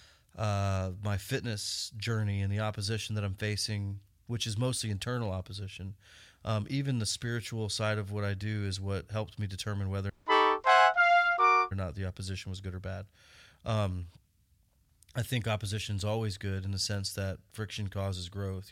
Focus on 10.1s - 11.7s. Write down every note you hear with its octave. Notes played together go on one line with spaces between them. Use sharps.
D#4 G4 A4 B5 C#6
C5 E5 F#5 G#5
F5
F#4 A#4 D6